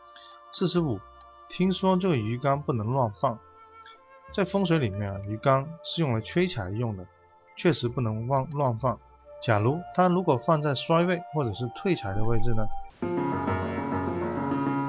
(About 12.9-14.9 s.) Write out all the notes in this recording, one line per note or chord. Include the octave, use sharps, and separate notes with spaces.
F3
C#3
F#2
F#2
F#1
C#3
F#2
F3
F#1
C#3
C#3
C#3